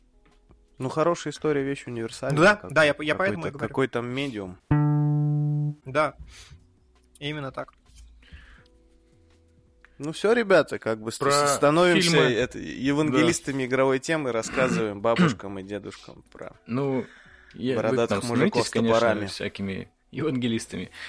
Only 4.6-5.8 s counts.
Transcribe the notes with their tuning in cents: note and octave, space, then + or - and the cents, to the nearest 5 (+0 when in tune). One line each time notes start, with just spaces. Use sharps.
D3 +15